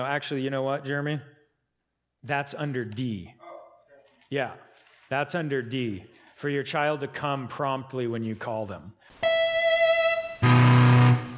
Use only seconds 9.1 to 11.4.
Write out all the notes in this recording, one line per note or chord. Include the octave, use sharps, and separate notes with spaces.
E5
B2 D#3